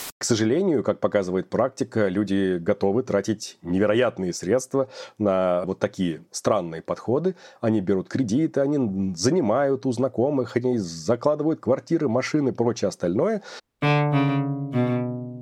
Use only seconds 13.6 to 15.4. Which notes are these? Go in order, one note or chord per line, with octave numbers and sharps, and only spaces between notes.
D3
C#3
B2